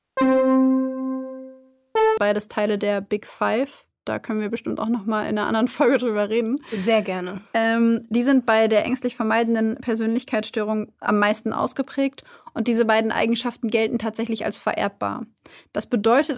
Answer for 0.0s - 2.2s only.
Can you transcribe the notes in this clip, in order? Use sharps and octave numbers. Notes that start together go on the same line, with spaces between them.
C4 C5
A4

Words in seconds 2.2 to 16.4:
beides Teile der Big Five. Da können wir bestimmt auch noch mal in einer anderen Folge drüber reden. Sehr gerne. Ähm, die sind bei der ängstlich vermeidenden Persönlichkeitsstörung am meisten ausgeprägt und diese beiden Eigenschaften gelten tatsächlich als vererbbar. Das bedeutet